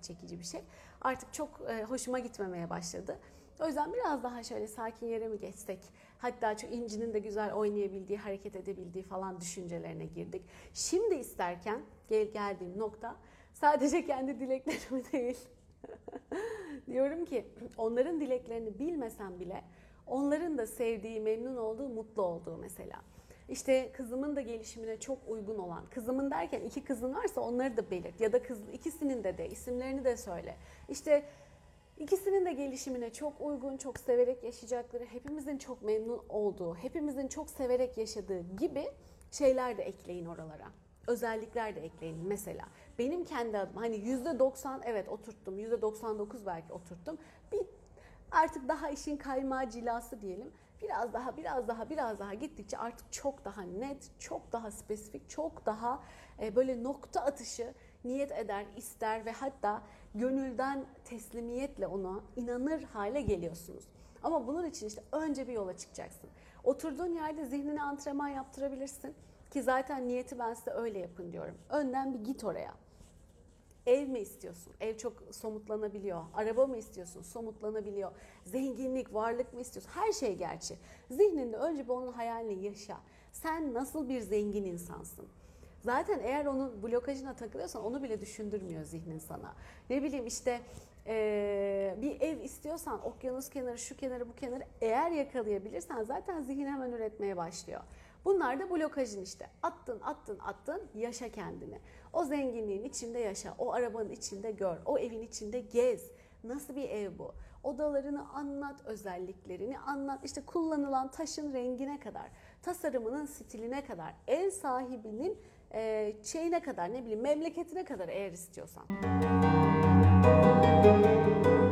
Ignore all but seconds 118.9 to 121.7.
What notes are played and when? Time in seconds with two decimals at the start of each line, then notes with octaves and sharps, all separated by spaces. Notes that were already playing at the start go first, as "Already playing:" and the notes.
Already playing: G3
119.03 F#2
119.22 F#2
119.42 D#3
119.63 G3
119.83 F#2
120.03 F#2
120.23 D#3 B3 B4
120.43 G3 B3 B4
120.63 F#2 A#3 A#4
120.83 F#2 G#3 G#4
121.03 D#3 A3 A4
121.24 G3
121.44 F#2 B3 B4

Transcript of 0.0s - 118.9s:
çekici bir şey. Artık çok e, hoşuma gitmemeye başladı. O yüzden biraz daha şöyle sakin yere mi geçsek? Hatta çok incinin de güzel oynayabildiği, hareket edebildiği falan düşüncelerine girdik. Şimdi isterken gel geldiğim nokta sadece kendi dileklerimi değil. Diyorum ki onların dileklerini bilmesem bile onların da sevdiği, memnun olduğu, mutlu olduğu mesela. İşte kızımın da gelişimine çok uygun olan, kızımın derken iki kızın varsa onları da belirt ya da kız ikisinin de de isimlerini de söyle. İşte ikisinin de gelişimine çok uygun, çok severek yaşayacakları, hepimizin çok memnun olduğu, hepimizin çok severek yaşadığı gibi şeyler de ekleyin oralara özellikler de ekleyin mesela. Benim kendi adım hani %90 evet oturttum, %99 belki oturttum. Bir artık daha işin kaymağı cilası diyelim. Biraz daha, biraz daha, biraz daha gittikçe artık çok daha net, çok daha spesifik, çok daha e, böyle nokta atışı niyet eder, ister ve hatta gönülden teslimiyetle ona inanır hale geliyorsunuz. Ama bunun için işte önce bir yola çıkacaksın. Oturduğun yerde zihnine antrenman yaptırabilirsin. Ki zaten niyeti ben size öyle yapın diyorum. Önden bir git oraya. Ev mi istiyorsun? Ev çok somutlanabiliyor. Araba mı istiyorsun? Somutlanabiliyor. Zenginlik, varlık mı istiyorsun? Her şey gerçi. Zihninde önce bir onun hayalini yaşa. Sen nasıl bir zengin insansın? Zaten eğer onun blokajına takılıyorsan onu bile düşündürmüyor zihnin sana. Ne bileyim işte ee, bir ev istiyorsan okyanus kenarı, şu kenarı, bu kenarı eğer yakalayabilirsen zaten zihin hemen üretmeye başlıyor. Bunlar da blokajın işte. Attın, attın, attın, yaşa kendini. O zenginliğin içinde yaşa, o arabanın içinde gör, o evin içinde gez. Nasıl bir ev bu? Odalarını anlat, özelliklerini anlat. İşte kullanılan taşın rengine kadar, tasarımının stiline kadar, ev sahibinin e, şeyine kadar, ne bileyim memleketine kadar eğer istiyorsan.